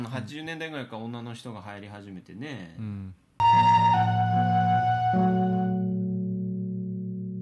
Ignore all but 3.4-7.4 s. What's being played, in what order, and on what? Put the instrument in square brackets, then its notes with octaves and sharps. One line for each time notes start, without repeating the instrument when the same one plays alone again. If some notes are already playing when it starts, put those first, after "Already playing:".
Already playing: [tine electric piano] A2 [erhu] A#5
[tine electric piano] F3 A#3
[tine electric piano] A2 [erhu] F#5
[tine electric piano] F3 A#3
A#2
F#3 A3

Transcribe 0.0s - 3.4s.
80年代ぐらいから女の人が入り始めてね、うん。